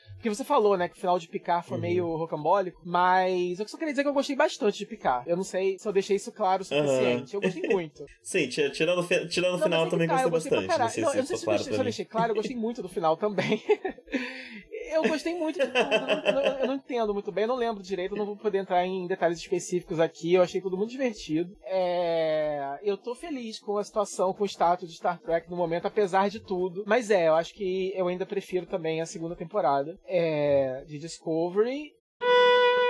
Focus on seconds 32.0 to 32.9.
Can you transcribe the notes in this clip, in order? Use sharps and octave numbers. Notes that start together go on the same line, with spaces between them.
B4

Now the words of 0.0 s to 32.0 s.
Porque você falou, né, que o final de Picar foi uhum. meio rocambólico, mas eu só queria dizer que eu gostei bastante de Picar. Eu não sei se eu deixei isso claro o suficiente. Uhum. Eu gostei muito. Sim, tirando, tirando o final também tá, gostei, gostei bastante. Não sei, não, se, eu não sei se, claro se eu deixei claro, eu gostei muito do final também. eu gostei muito de tudo. Eu não, eu não, entendo muito bem, eu não lembro direito, eu não vou poder entrar em detalhes específicos aqui. Eu achei tudo muito divertido. É, eu tô feliz com a situação, com o status de Star Trek no momento, apesar de tudo. Mas é, eu acho que eu ainda prefiro também a segunda temporada é, de Discovery.